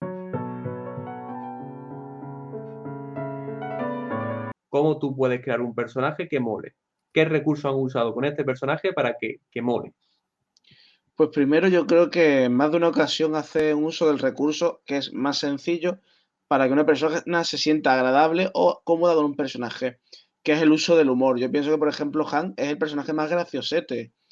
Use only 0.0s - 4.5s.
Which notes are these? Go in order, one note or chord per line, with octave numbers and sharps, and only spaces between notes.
F#3 C#5
B2 A4
B2 B4
C#5
B2
F#5
B3 G5
A5
G5
C#3
C#3
C#3
A3
C#3
C#3 E5
A3
F#5
E5
B3 D5
A2 C#5
D5
C#5